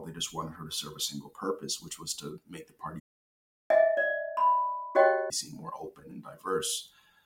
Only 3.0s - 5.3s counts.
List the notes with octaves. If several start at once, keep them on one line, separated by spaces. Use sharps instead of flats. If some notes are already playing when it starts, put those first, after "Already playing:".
D#5 E5 G#5
D5
B5
F#4 G4 C#5 D#5 G5